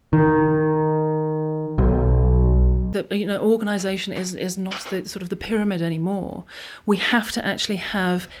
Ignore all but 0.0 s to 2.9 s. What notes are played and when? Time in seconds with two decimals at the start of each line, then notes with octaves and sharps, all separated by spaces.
0.13 D#3
1.78 B1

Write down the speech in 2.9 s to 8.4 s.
that you know organisation is is not the sort of the pyramid anymore. We have to actually have